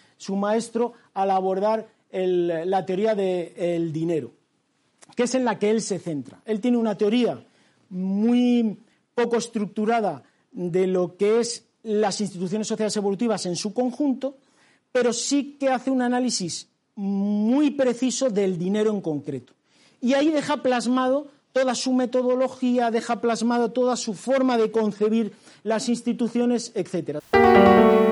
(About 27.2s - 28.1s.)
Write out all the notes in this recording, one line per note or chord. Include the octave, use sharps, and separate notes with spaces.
A#3 G4
F#4
G3 G4
F#4
A3